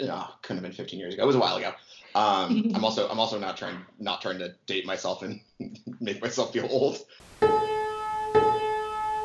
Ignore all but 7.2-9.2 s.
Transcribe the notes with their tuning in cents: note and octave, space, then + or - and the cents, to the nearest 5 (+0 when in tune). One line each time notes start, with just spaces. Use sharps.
A4 -40
A4 -40